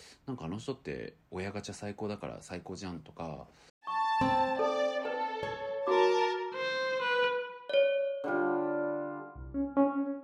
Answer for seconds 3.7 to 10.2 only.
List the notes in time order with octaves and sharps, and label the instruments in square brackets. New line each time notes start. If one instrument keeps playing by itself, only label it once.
[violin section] A5 [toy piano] C#6
[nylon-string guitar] C4 [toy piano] C6
[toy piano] A4 [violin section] D5
[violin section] A4 [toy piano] B4
[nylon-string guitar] C#5
[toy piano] F#4 D6 [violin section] A#4 A5
[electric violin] C5
B4
[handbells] C#5 D5
[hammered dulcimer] D3 G3 F4
[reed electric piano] C2
C#4
C#4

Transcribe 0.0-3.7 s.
なんかあの人って親ガチャ最高だから最高じゃんとか